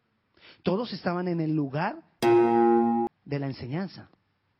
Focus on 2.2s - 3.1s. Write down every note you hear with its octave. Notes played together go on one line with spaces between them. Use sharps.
A#2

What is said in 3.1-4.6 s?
de la enseñanza.